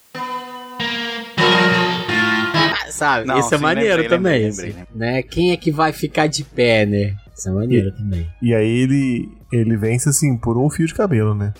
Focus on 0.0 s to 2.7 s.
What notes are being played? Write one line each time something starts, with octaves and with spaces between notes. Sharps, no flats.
B3
A#3
F3 G3 A4 A#4
B1 A4
A2 F4
G#2 D#3 D#4 E4 G#4